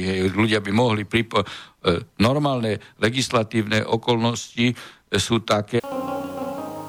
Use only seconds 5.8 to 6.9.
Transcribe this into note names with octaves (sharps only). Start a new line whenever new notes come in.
C#4
F#2 D#3 C4
C#4
C#4
C4
C#4
G#2 D#3 D#4